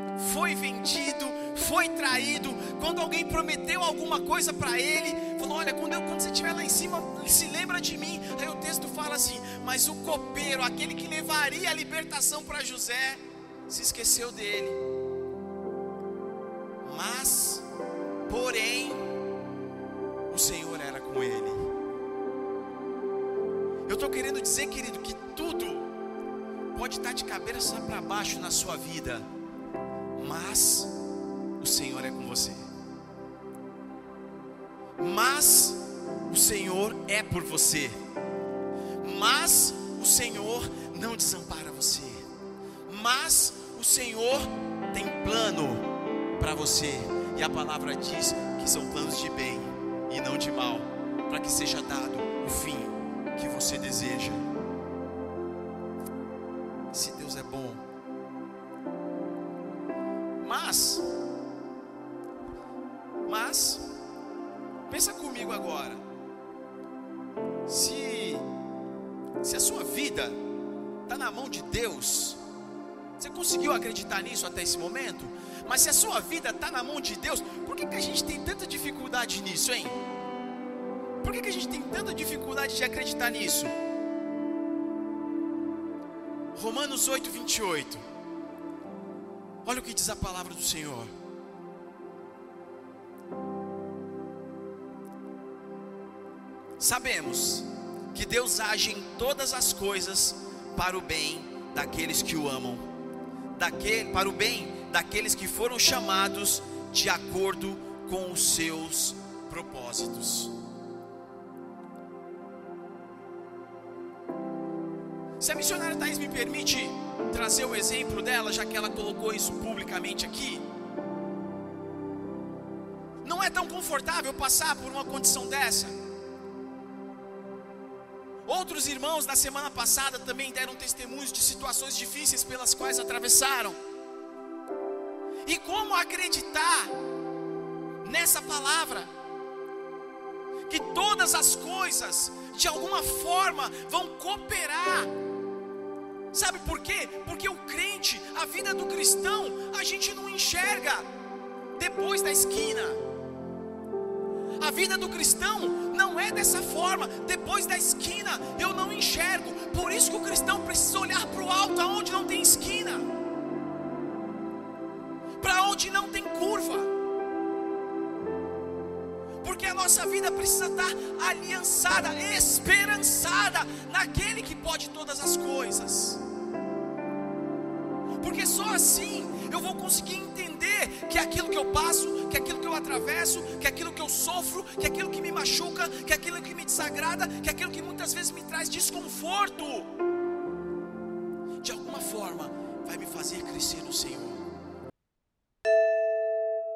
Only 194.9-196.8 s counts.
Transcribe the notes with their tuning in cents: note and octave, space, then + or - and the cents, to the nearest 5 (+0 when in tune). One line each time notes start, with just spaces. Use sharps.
A4 +0 E5 +0